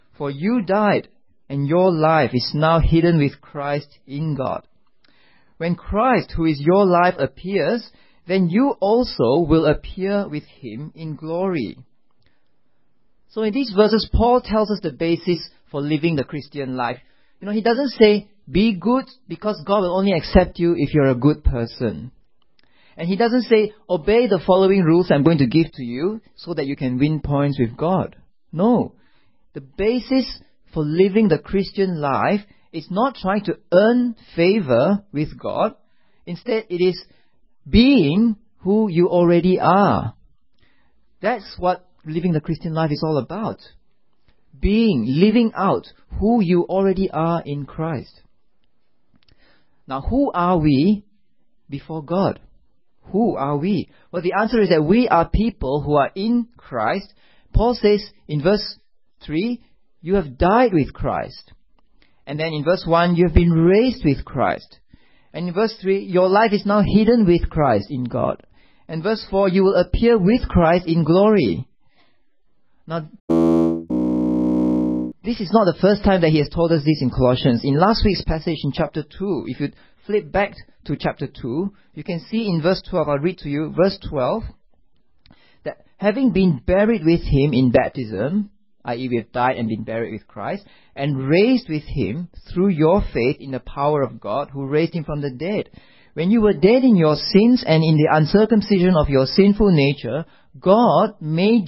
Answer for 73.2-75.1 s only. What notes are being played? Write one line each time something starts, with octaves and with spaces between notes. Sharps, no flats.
E2
B1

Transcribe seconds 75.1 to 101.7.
this is not the first time that he has told us this in Colossians. In last week's passage in chapter 2, if you flip back to chapter 2, you can see in verse 12, I'll read to you, verse 12, having been buried with him in baptism, i.e., we have died and been buried with Christ, and raised with him through your faith in the power of God who raised him from the dead. When you were dead in your sins and in the uncircumcision of your sinful nature, God made